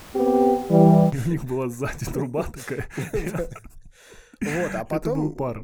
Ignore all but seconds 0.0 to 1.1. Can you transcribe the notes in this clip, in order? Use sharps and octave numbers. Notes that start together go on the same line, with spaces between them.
B3 C4 G4
E3 G3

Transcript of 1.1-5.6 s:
у них была сзади труба такая. Вот, а Это потом, был пар.